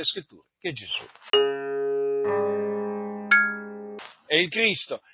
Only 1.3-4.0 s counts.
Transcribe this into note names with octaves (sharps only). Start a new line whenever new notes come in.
C#3 G#4
G#2 G3
F6 G#6 C#7